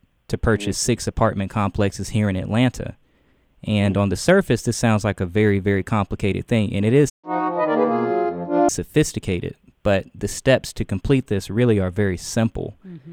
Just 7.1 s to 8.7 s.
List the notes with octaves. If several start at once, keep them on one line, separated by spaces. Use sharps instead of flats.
F3 D#4 F#4
F3
D#3 B4 D#5
A#4 D5
A#3 G#4 B4
B2 F4 G#4
F#3
F2
F3
F3 D4 F4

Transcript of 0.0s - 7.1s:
to purchase six apartment complexes here in Atlanta. And on the surface, this sounds like a very, very complicated thing, and it is